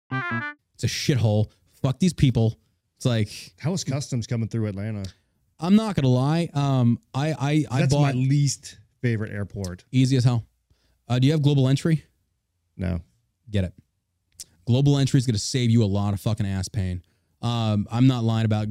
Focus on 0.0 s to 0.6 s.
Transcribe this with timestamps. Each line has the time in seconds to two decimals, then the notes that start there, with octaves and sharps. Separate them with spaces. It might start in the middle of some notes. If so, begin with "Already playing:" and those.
0.12 C3 G4
0.22 F4
0.31 A#2 E4
0.40 D4